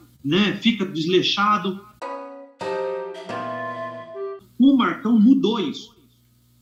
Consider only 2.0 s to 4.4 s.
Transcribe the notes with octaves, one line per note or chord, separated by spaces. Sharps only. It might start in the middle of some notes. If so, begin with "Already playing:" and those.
B3 C#4
F3 F#3 D#4 G4 C5 A5
E5
A#2 D#3 E3 A#3 B3 F4 E5
G4